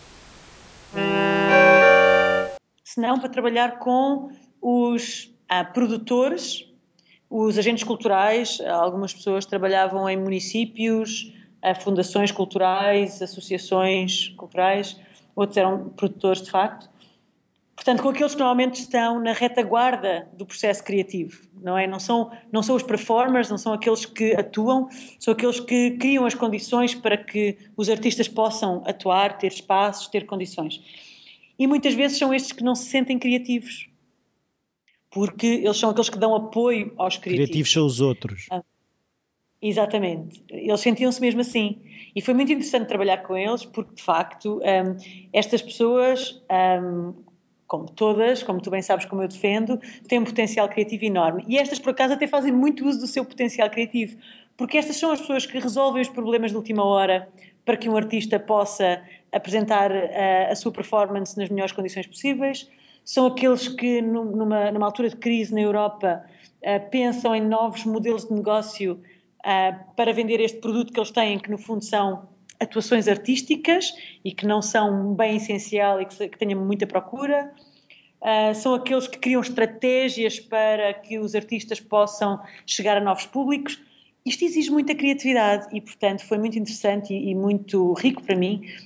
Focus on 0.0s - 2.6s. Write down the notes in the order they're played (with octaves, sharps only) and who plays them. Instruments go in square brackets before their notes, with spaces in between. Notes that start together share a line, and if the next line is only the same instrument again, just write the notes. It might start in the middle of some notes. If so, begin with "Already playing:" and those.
[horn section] E3 G3
[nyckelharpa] C#5 G5
[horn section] F#2 A#4 D5